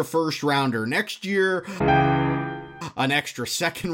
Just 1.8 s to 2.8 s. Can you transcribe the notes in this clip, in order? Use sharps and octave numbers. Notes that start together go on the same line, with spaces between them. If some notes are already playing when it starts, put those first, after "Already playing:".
Already playing: C#2 C#3 E3
G5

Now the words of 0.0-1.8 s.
first rounder next year,